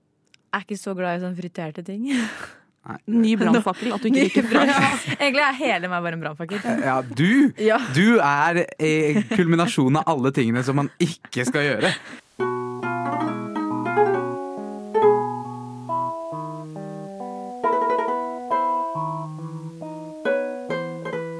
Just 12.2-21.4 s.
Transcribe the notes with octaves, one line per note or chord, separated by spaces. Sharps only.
B2 F#4
B2 F4
C#4
D4
D#4
G#3 E4
D#4
B2
F4
G#4
G4
C#4 F#4
G#3
A4
B2 G#4
B2
E4
D#3
G3
B3
E4 A#4
B4
A#4
B4
A#4
B3 B4
E4 C5
D#3
E3
D#4
B3 B4 C#5
E3 C5
C5
E3 B4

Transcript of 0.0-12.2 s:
Jeg er ikke så glad i sånne friterte ting. Ny brannfakkel, at du ikke liker fra. Egentlig er hele meg bare en brannfakkel. Ja, du! Ja. Du er eh, kulminasjonen av alle tingene som man ikke skal gjøre.